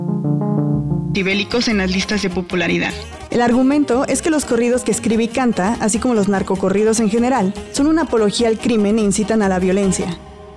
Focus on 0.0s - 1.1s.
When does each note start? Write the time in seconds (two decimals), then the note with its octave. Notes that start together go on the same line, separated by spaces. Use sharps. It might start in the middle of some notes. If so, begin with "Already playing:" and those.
Already playing: D3 F3
0.08 G#3
0.24 D3
0.41 G#3
0.58 D3
0.75 C2
0.91 F3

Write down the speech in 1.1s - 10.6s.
y bélicos en las listas de popularidad. El argumento es que los corridos que escribe y canta, así como los narcocorridos en general, son una apología al crimen e incitan a la violencia.